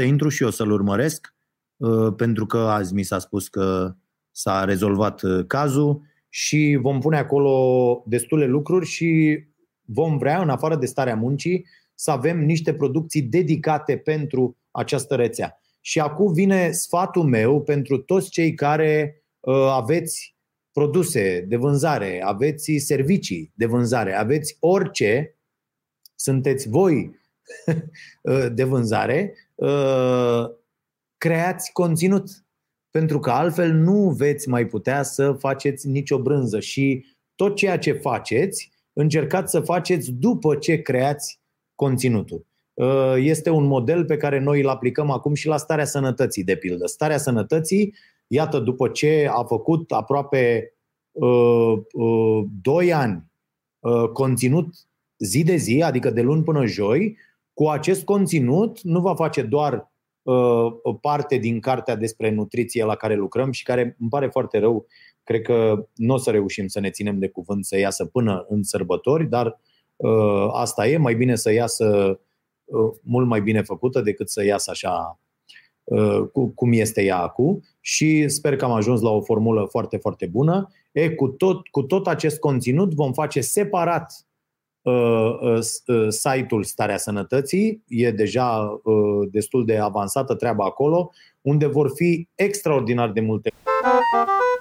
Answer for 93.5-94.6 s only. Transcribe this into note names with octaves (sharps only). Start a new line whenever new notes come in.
A4 C5
B3 C4 B4
A#5
A#3 G4
G4
B4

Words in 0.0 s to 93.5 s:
intru și o să-l urmăresc, pentru că azi mi s-a spus că s-a rezolvat cazul și vom pune acolo destule lucruri și vom vrea, în afară de starea muncii, să avem niște producții dedicate pentru această rețea. Și acum vine sfatul meu pentru toți cei care uh, aveți produse de vânzare, aveți servicii de vânzare, aveți orice, sunteți voi uh, de vânzare, uh, creați conținut. Pentru că altfel nu veți mai putea să faceți nicio brânză. Și tot ceea ce faceți, încercați să faceți după ce creați conținutul. Uh, este un model pe care noi îl aplicăm acum și la starea sănătății, de pildă. Starea sănătății, iată, după ce a făcut aproape uh, uh, 2 ani uh, conținut zi de zi, adică de luni până joi, cu acest conținut nu va face doar uh, parte din cartea despre nutriție la care lucrăm și care îmi pare foarte rău. Cred că nu o să reușim să ne ținem de cuvânt să iasă până în sărbători, dar uh, asta e, mai bine să iasă uh, mult mai bine făcută decât să iasă așa uh, cum este ea acum și sper că am ajuns la o formulă foarte, foarte bună. E, cu, tot, cu tot acest conținut vom face separat Uh, uh, uh, site-ul Starea Sănătății, e deja destul de avansată treaba acolo, unde vor fi extraordinar de multe